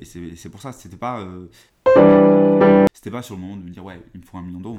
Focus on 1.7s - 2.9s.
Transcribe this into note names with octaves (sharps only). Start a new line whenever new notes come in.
C5
E3 G3 D4 D5
E3 G3 D4